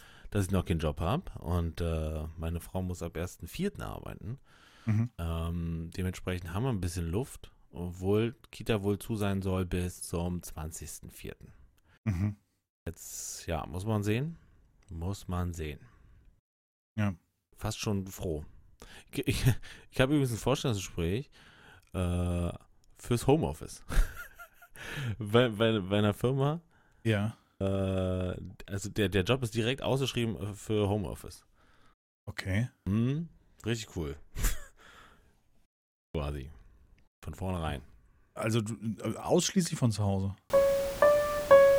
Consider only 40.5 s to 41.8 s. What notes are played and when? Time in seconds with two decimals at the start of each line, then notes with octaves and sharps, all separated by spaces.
40.53 C#5
41.02 D5
41.51 C#5